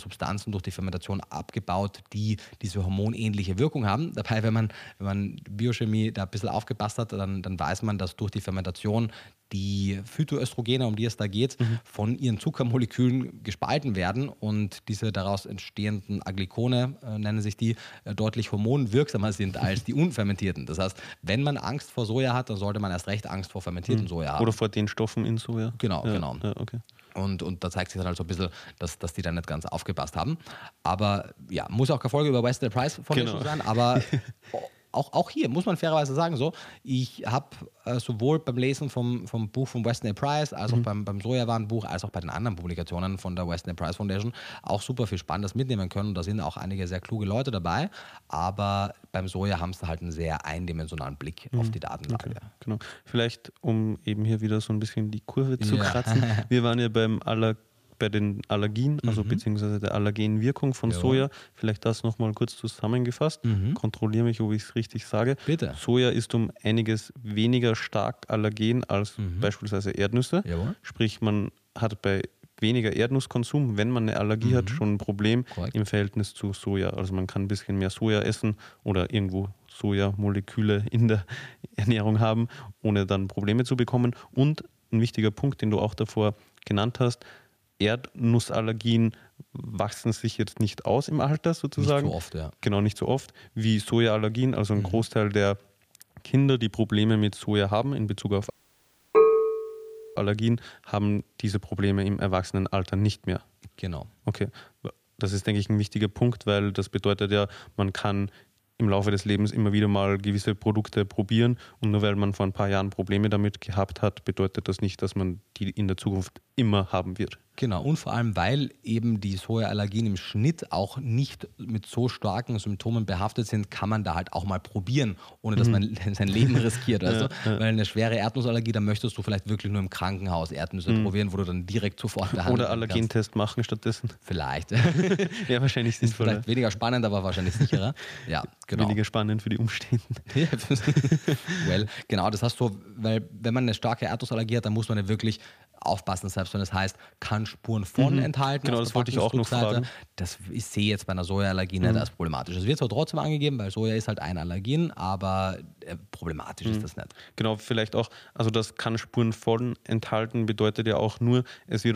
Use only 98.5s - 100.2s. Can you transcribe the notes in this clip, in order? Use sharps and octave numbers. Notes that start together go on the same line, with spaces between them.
G4 A4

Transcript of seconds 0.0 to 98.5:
Substanzen durch die Fermentation abgebaut, die diese hormonähnliche Wirkung haben. Dabei, wenn man, wenn man Biochemie da ein bisschen aufgepasst hat, dann, dann weiß man, dass durch die Fermentation die Phytoöstrogene, um die es da geht, mhm. von ihren Zuckermolekülen gespalten werden und diese daraus entstehenden Aglikone, äh, nennen sich die, äh, deutlich hormonwirksamer sind als die unfermentierten. Das heißt, wenn man Angst vor Soja hat, dann sollte man erst recht Angst vor fermentiertem mhm. Soja haben. Oder vor den Stoffen in Soja. Genau, ja, genau. Ja, okay. Und, und da zeigt sich dann halt so ein bisschen, dass, dass die da nicht ganz aufgepasst haben. Aber ja, muss auch keine Folge über Western Price von genau. sein, aber auch, auch hier muss man fairerweise sagen, so, ich habe äh, sowohl beim Lesen vom, vom Buch von Weston A. Price, als auch mhm. beim, beim Sojawarenbuch, als auch bei den anderen Publikationen von der Weston A. Price Foundation auch super viel Spannendes mitnehmen können. Da sind auch einige sehr kluge Leute dabei, aber beim Soja haben sie halt einen sehr eindimensionalen Blick mhm. auf die Datenlage. Okay, genau. Vielleicht, um eben hier wieder so ein bisschen die Kurve zu ja. kratzen, wir waren ja beim aller bei den Allergien, also mhm. beziehungsweise der Allergenwirkung von ja. Soja. Vielleicht das nochmal kurz zusammengefasst. Mhm. Kontrolliere mich, ob ich es richtig sage. Bitte. Soja ist um einiges weniger stark allergen als mhm. beispielsweise Erdnüsse. Jawohl. Sprich, man hat bei weniger Erdnusskonsum, wenn man eine Allergie mhm. hat, schon ein Problem Korrekt. im Verhältnis zu Soja. Also man kann ein bisschen mehr Soja essen oder irgendwo Sojamoleküle in der Ernährung haben, ohne dann Probleme zu bekommen. Und ein wichtiger Punkt, den du auch davor genannt hast, Erdnussallergien wachsen sich jetzt nicht aus im Alter sozusagen. Nicht so oft, ja. Genau, nicht so oft wie Sojaallergien. Also ein mhm. Großteil der Kinder, die Probleme mit Soja haben in Bezug auf